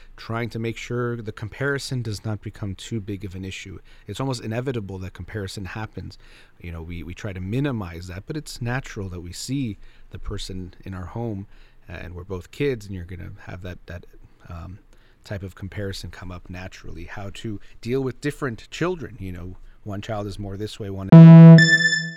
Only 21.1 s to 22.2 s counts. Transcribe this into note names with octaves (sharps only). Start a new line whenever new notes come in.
E3
A6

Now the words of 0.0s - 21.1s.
trying to make sure the comparison does not become too big of an issue. It's almost inevitable that comparison happens. You know, we, we try to minimize that, but it's natural that we see the person in our home and we're both kids and you're going to have that, that, um, type of comparison come up naturally. How to deal with different children, you know, one child is more this way, one